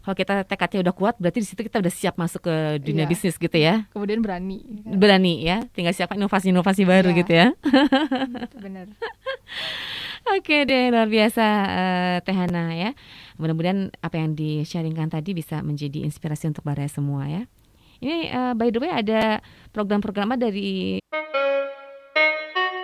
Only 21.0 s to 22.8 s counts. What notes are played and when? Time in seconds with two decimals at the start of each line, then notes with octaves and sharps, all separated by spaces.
21.13 D#4
21.34 C#4
22.16 D#4
22.56 F#4